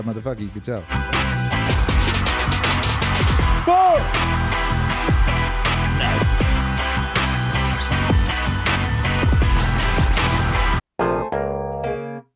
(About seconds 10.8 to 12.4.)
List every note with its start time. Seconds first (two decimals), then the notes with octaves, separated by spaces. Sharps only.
10.99 A#1 C3 F3 A3 C5 G#5
11.32 C#2 A#3 A#4
11.84 C#3 A#3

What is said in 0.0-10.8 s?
motherfucker, you could tell. Nice.